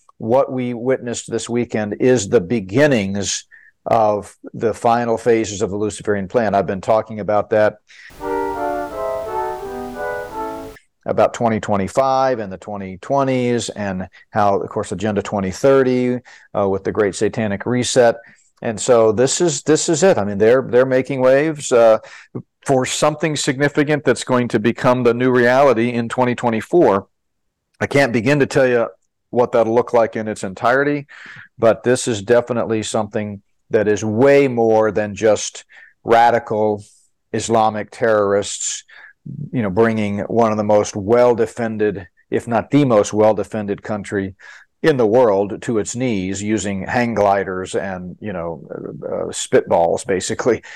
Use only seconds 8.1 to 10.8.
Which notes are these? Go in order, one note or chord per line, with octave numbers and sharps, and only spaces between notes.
D4 G4 A#4
D4 F#4 A4 D5 F5
D#4 G#4 C5 E5
D#4 F#4 A4
B3 D#4 G4
D#4 G#4 B4 D5 F#5
C#4 E4 A4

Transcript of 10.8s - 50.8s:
about 2025 and the 2020s and how of course agenda 2030 uh, with the great satanic reset. And so this is this is it. I mean they're they're making waves uh, for something significant that's going to become the new reality in 2024 i can't begin to tell you what that'll look like in its entirety but this is definitely something that is way more than just radical Islamic terrorists, you know, bringing one of the most well defended if not the most well defended country in the world to its knees using hang gliders and you know uh, spitballs basically.